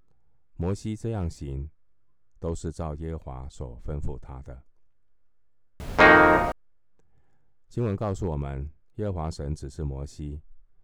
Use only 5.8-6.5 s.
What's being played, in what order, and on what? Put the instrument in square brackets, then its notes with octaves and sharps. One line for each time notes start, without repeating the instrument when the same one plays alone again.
[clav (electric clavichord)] F2 D#3 A#3 D#4 F#4